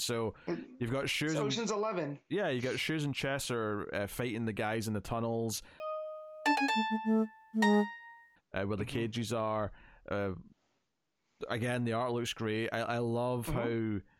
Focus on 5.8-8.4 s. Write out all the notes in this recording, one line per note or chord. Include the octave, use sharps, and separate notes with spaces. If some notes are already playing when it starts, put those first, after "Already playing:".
Already playing: D#5
D4 A5
C#4 G#5
A5
A3
A3
A3
A3
G#3 A#5